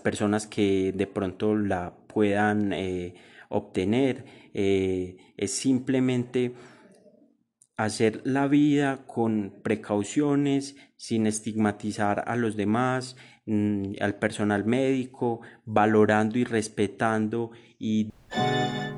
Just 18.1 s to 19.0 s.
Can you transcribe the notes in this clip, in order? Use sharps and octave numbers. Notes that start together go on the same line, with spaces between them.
B2 D3 G#3 F#5 A6